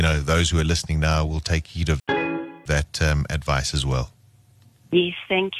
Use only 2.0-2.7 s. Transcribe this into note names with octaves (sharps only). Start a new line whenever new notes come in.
E3 C#4 G#4
B4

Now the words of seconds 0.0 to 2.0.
know, those who are listening now will take heed of